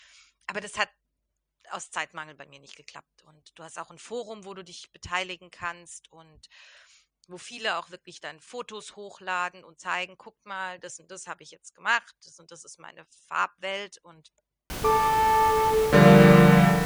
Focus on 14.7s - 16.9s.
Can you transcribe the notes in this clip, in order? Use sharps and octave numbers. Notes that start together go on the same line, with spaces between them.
A4 D6
A#2 D3 F3 G3